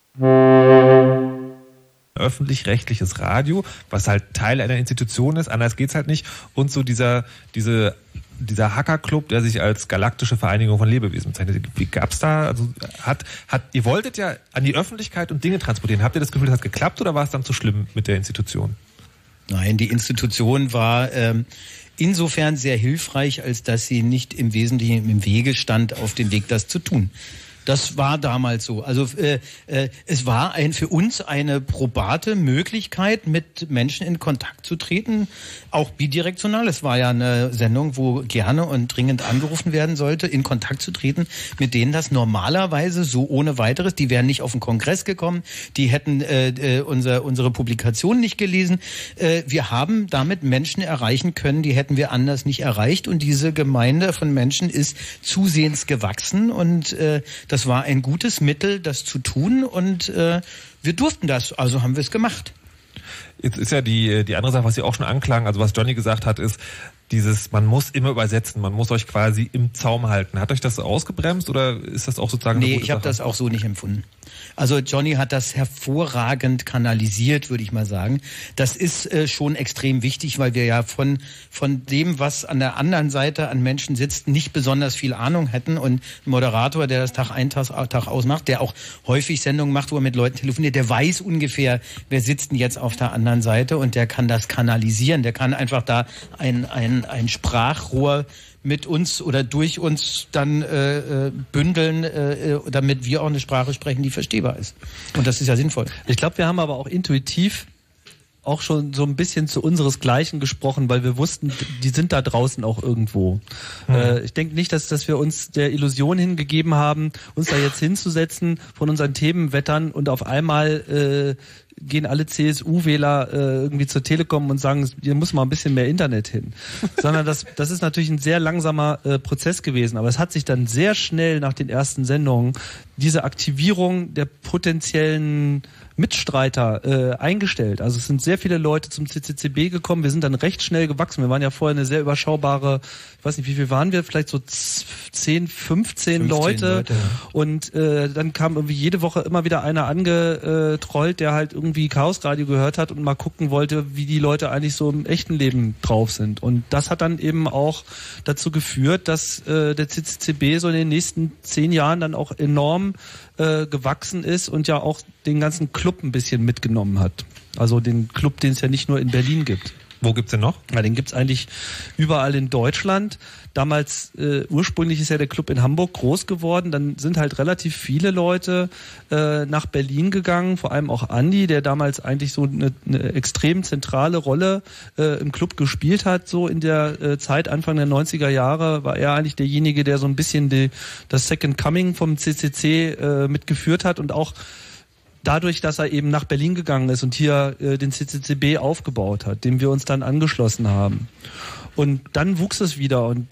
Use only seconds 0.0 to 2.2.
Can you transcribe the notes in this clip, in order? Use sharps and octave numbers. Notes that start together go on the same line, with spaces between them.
C3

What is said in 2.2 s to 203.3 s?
öffentlich-rechtliches Radio, was halt Teil einer Institution ist, anders geht's halt nicht, und so dieser, diese dieser Hackerclub, der sich als galaktische Vereinigung von Lebewesen bezeichnet. Wie gab's da, also hat, hat, ihr wolltet ja an die Öffentlichkeit und Dinge transportieren. Habt ihr das Gefühl, das hat geklappt oder war es dann zu schlimm mit der Institution? Nein, die Institution war ähm, insofern sehr hilfreich, als dass sie nicht im Wesentlichen im Wege stand, auf den Weg, das zu tun. Das war damals so. Also äh, äh, es war ein, für uns eine probate Möglichkeit, mit Menschen in Kontakt zu treten, auch bidirektional. Es war ja eine Sendung, wo gerne und dringend angerufen werden sollte, in Kontakt zu treten, mit denen das normalerweise so ohne weiteres, die wären nicht auf den Kongress gekommen, die hätten äh, äh, unser, unsere Publikation nicht gelesen. Äh, wir haben damit Menschen erreichen können, die hätten wir anders nicht erreicht. Und diese Gemeinde von Menschen ist zusehends gewachsen und äh, das war ein gutes Mittel, das zu tun und äh, wir durften das, also haben wir es gemacht. Jetzt ist ja die, die andere Sache, was Sie auch schon anklang, also was Johnny gesagt hat, ist, dieses, man muss immer übersetzen, man muss euch quasi im Zaum halten. Hat euch das ausgebremst oder ist das auch sozusagen eine Nee, ich habe das auch so nicht empfunden. Also Johnny hat das hervorragend kanalisiert, würde ich mal sagen. Das ist äh, schon extrem wichtig, weil wir ja von, von dem, was an der anderen Seite an Menschen sitzt, nicht besonders viel Ahnung hätten. Und ein Moderator, der das Tag ein, Tag, Tag aus macht, der auch häufig Sendungen macht, wo er mit Leuten telefoniert, der weiß ungefähr, wer sitzt denn jetzt auf der anderen Seite und der kann das kanalisieren. Der kann einfach da ein, ein, ein Sprachrohr mit uns oder durch uns dann äh, äh, bündeln, äh, äh, damit wir auch eine Sprache sprechen, die verstehbar ist. Und das ist ja sinnvoll. Ich glaube, wir haben aber auch intuitiv auch schon so ein bisschen zu unseresgleichen gesprochen, weil wir wussten, die sind da draußen auch irgendwo. Äh, ich denke nicht, dass, dass wir uns der Illusion hingegeben haben, uns da jetzt hinzusetzen, von unseren Themen wettern und auf einmal äh, gehen alle CSU-Wähler äh, irgendwie zur Telekom und sagen, hier muss mal ein bisschen mehr Internet hin. Sondern das, das ist natürlich ein sehr langsamer äh, Prozess gewesen. Aber es hat sich dann sehr schnell nach den ersten Sendungen diese Aktivierung der potenziellen Mitstreiter äh, eingestellt. Also es sind sehr viele Leute zum CCCB gekommen. Wir sind dann recht schnell gewachsen. Wir waren ja vorher eine sehr überschaubare, ich weiß nicht, wie viel waren wir? Vielleicht so z- 10, 15, 15 Leute. Leute, ja. Und äh, dann kam irgendwie jede Woche immer wieder einer angetrollt, der halt irgendwie Chaosradio gehört hat und mal gucken wollte, wie die Leute eigentlich so im echten Leben drauf sind. Und das hat dann eben auch dazu geführt, dass äh, der CCCB so in den nächsten zehn Jahren dann auch enorm äh, gewachsen ist und ja auch den ganzen Club ein bisschen mitgenommen hat. Also den Club, den es ja nicht nur in Berlin gibt. Wo gibt's denn noch? Ja, den gibt's eigentlich überall in Deutschland. Damals, äh, ursprünglich ist ja der Club in Hamburg groß geworden. Dann sind halt relativ viele Leute äh, nach Berlin gegangen, vor allem auch Andi, der damals eigentlich so eine, eine extrem zentrale Rolle äh, im Club gespielt hat. So in der äh, Zeit, Anfang der 90er Jahre, war er eigentlich derjenige, der so ein bisschen die, das Second Coming vom CCC äh, mitgeführt hat und auch dadurch, dass er eben nach Berlin gegangen ist und hier äh, den CCCB aufgebaut hat, dem wir uns dann angeschlossen haben. Und dann wuchs es wieder und